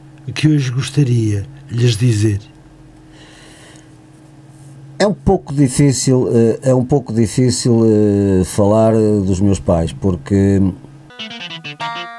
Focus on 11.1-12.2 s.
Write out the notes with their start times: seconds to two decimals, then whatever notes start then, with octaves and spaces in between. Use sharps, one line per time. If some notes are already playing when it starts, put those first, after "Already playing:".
Already playing: B3
11.20 A3
11.31 A#3
11.40 F3
11.50 E3
11.65 D3
11.80 D#3 A#3
11.96 F3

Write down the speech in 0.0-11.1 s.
que hoje gostaria lhes dizer. É um pouco difícil, é um pouco difícil falar dos meus pais, porque